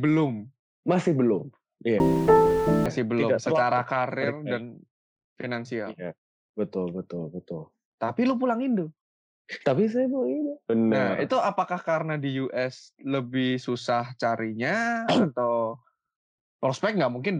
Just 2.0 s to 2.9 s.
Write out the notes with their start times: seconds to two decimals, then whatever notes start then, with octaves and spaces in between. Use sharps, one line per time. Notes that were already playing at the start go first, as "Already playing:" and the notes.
Already playing: E3 G3 C4 A#5
2.28 A4 A5
2.66 E3 A3 D4